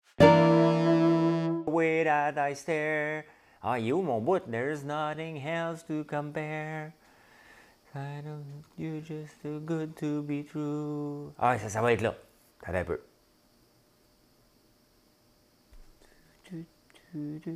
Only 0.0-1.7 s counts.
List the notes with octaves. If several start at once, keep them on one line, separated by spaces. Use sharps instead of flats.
E3 A#3 D4 E4 A#4 D5